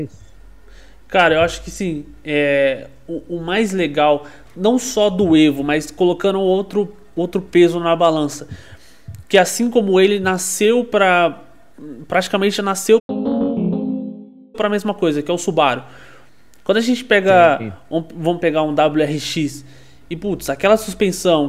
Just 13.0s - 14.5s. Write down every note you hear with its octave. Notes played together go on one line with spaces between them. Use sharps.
G#3 C4
A#3 C#4
G3 A#3
F3 G#3
G#3 C4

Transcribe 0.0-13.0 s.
isso. Cara, eu acho que sim. É, o, o, mais legal, não só do Evo, mas colocando outro, outro peso na balança. Que assim como ele nasceu para. Praticamente nasceu